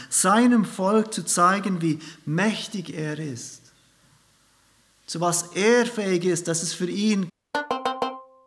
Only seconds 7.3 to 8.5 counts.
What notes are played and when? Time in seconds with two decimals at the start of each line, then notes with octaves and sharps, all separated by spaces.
7.55 D4
7.71 C4
7.85 C4
8.02 C4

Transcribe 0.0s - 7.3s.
seinem Volk zu zeigen, wie mächtig er ist, zu was er fähig ist, dass es für ihn